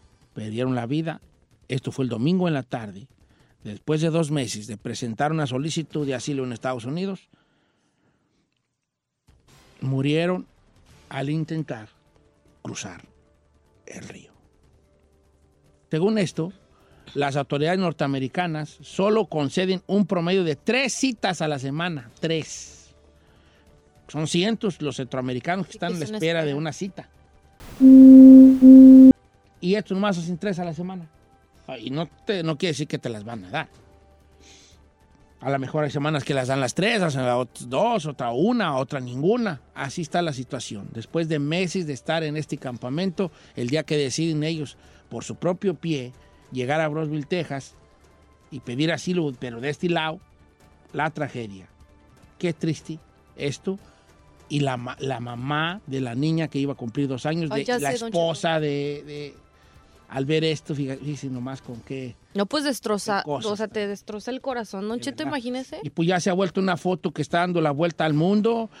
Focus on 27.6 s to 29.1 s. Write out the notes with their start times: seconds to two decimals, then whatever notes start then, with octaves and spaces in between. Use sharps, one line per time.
27.82 C4
28.63 C4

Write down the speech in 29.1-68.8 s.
Y estos nomás hacen tres a la semana. Ah, Y no, te, no quiere decir que te las van a dar. A lo mejor hay semanas que las dan las tres, hacen las otras dos, otra una, otra ninguna. Así está la situación. Después de meses de estar en este campamento, el día que deciden ellos, por su propio pie, llegar a Brosville, Texas, y pedir asilo, pero de este lado, la tragedia. Qué triste esto. Y la, la mamá de la niña que iba a cumplir dos años, de, la sé, esposa de, de- Al ver esto, fíjate, fíjese nomás con qué... No, pues destroza, o sea, te destroza el corazón, Don Cheto, imagínese. Y pues ya se ha vuelto una foto que está dando la vuelta al mundo,